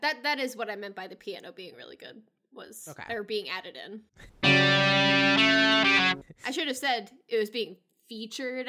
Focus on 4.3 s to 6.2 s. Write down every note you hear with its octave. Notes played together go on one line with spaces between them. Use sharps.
C#3 F#3 G3 C#4 F#4
A3
G3
F#3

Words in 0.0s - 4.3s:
That that is what I meant by the piano being really good. Was Okay. or being added in.